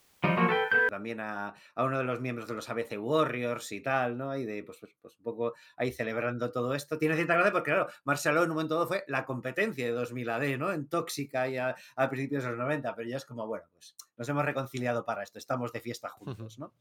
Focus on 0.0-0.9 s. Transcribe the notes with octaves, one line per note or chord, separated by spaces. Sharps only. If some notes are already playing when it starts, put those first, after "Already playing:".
F3 G3 D#4
F3 F#3 A#3 F#4
A4 B4 G5
B3 A4 B4 G6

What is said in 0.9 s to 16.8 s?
también a, uno de los miembros de los ABC Warriors y tal, ¿no? Y de, pues, pues, pues, un poco ahí celebrando todo esto. Tiene cierta gracia porque, claro, Marshall Law en un momento dado fue la competencia de 2000 AD, ¿no? En Tóxica y a, a principios de los 90, pero ya es como, bueno, pues nos hemos reconciliado para esto, estamos de fiesta juntos, ¿no?